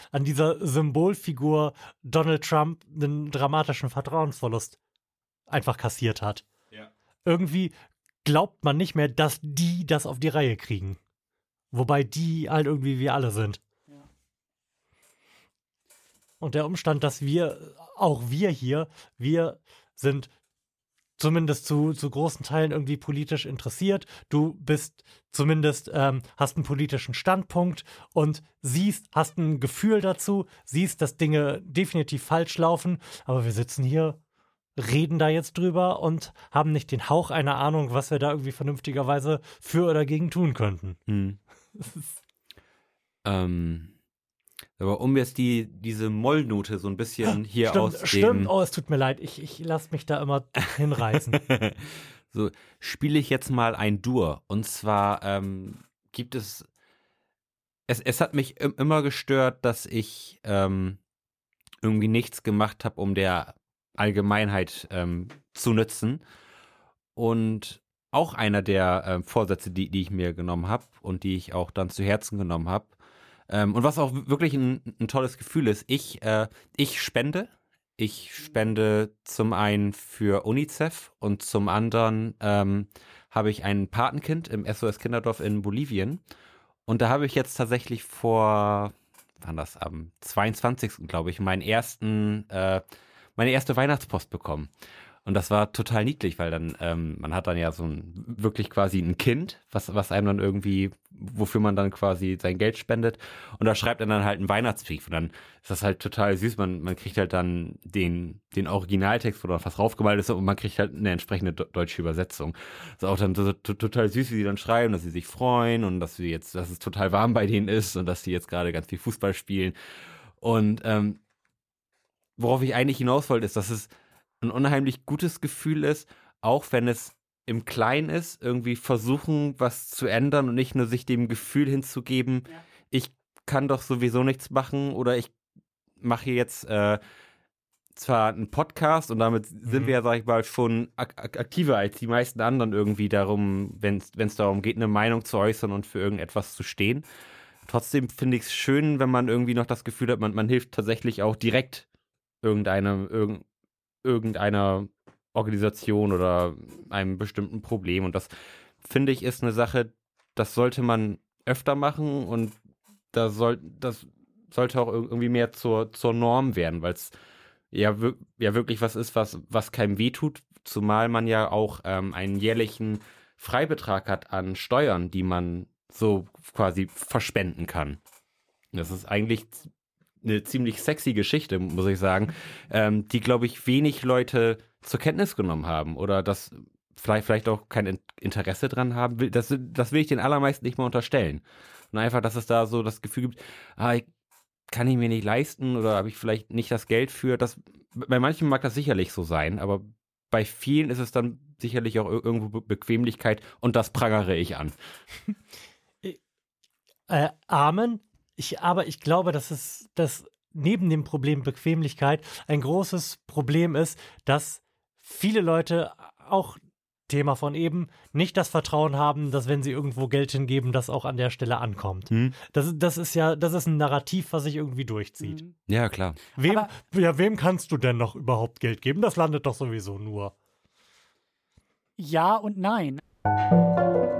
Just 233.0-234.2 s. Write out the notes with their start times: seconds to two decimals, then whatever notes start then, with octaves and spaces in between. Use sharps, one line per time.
233.25 G#2 F#5 A5
233.51 F3 B4 D5
233.77 F4 C#5 F5
233.95 B4 D5
234.03 B3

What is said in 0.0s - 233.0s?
an dieser Symbolfigur Donald Trump einen dramatischen Vertrauensverlust einfach kassiert hat. Ja. Irgendwie glaubt man nicht mehr, dass die das auf die Reihe kriegen. Wobei die halt irgendwie wir alle sind. Ja. Und der Umstand, dass wir, auch wir hier, wir sind zumindest zu, zu großen Teilen irgendwie politisch interessiert. Du bist zumindest, ähm, hast einen politischen Standpunkt und siehst, hast ein Gefühl dazu, siehst, dass Dinge definitiv falsch laufen, aber wir sitzen hier, reden da jetzt drüber und haben nicht den Hauch einer Ahnung, was wir da irgendwie vernünftigerweise für oder gegen tun könnten. Hm. ähm aber um jetzt die, diese Mollnote so ein bisschen hier stimmt, aus Stimmt, oh, es tut mir leid, ich, ich lasse mich da immer hinreißen. so, spiele ich jetzt mal ein Dur. Und zwar ähm, gibt es es, es hat mich immer gestört, dass ich ähm, irgendwie nichts gemacht habe, um der Allgemeinheit ähm, zu nützen. Und auch einer der äh, Vorsätze, die, die ich mir genommen habe und die ich auch dann zu Herzen genommen habe. Ähm, und was auch wirklich ein, ein tolles Gefühl ist, ich, äh, ich spende. Ich spende zum einen für UNICEF und zum anderen ähm, habe ich ein Patenkind im SOS Kinderdorf in Bolivien. Und da habe ich jetzt tatsächlich vor, wann das, am 22. glaube ich, meinen ersten, äh, meine erste Weihnachtspost bekommen. Und das war total niedlich, weil dann, ähm, man hat dann ja so ein, wirklich quasi ein Kind, was, was einem dann irgendwie, wofür man dann quasi sein Geld spendet. Und da schreibt er dann halt einen Weihnachtsbrief. Und dann ist das halt total süß. Man, man kriegt halt dann den, den Originaltext, wo dann was draufgemalt ist und man kriegt halt eine entsprechende deutsche Übersetzung. Das ist auch dann total süß, wie sie dann schreiben, dass sie sich freuen und dass sie jetzt, dass es total warm bei denen ist und dass sie jetzt gerade ganz viel Fußball spielen. Und ähm, worauf ich eigentlich hinaus wollte, ist, dass es ein unheimlich gutes Gefühl ist, auch wenn es im Kleinen ist, irgendwie versuchen, was zu ändern und nicht nur sich dem Gefühl hinzugeben, ja. ich kann doch sowieso nichts machen oder ich mache hier jetzt äh, zwar einen Podcast und damit mhm. sind wir ja, sag ich mal, schon ak aktiver als die meisten anderen irgendwie darum, wenn es darum geht, eine Meinung zu äußern und für irgendetwas zu stehen. Trotzdem finde ich es schön, wenn man irgendwie noch das Gefühl hat, man, man hilft tatsächlich auch direkt irgendeinem, irgend, irgendeiner Organisation oder einem bestimmten Problem. Und das finde ich ist eine Sache, das sollte man öfter machen und da soll, das sollte auch irgendwie mehr zur, zur Norm werden, weil es ja, ja wirklich was ist, was, was keinem wehtut, zumal man ja auch ähm, einen jährlichen Freibetrag hat an Steuern, die man so quasi verspenden kann. Das ist eigentlich eine ziemlich sexy Geschichte, muss ich sagen, ähm, die, glaube ich, wenig Leute zur Kenntnis genommen haben oder das vielleicht, vielleicht auch kein Interesse dran haben. Das, das will ich den allermeisten nicht mal unterstellen. Und einfach, dass es da so das Gefühl gibt, ah, ich, kann ich mir nicht leisten oder habe ich vielleicht nicht das Geld für. Das, bei manchen mag das sicherlich so sein, aber bei vielen ist es dann sicherlich auch irgendwo Bequemlichkeit und das prangere ich an. Äh, Amen. Ich, aber ich glaube, dass es, dass neben dem Problem Bequemlichkeit ein großes Problem ist, dass viele Leute auch Thema von eben, nicht das Vertrauen haben, dass wenn sie irgendwo Geld hingeben, das auch an der Stelle ankommt. Hm. Das, das ist ja, das ist ein Narrativ, was sich irgendwie durchzieht. Hm. Ja, klar. Wem, ja, wem kannst du denn noch überhaupt Geld geben? Das landet doch sowieso nur. Ja und nein.